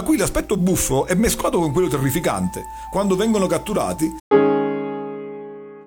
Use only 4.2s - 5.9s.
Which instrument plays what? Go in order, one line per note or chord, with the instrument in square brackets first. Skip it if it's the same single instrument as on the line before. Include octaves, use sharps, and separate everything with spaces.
[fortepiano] D#3 G#3 C#4 G#4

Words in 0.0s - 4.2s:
qui l'aspetto buffo è mescolato con quello terrificante. Quando vengono catturati,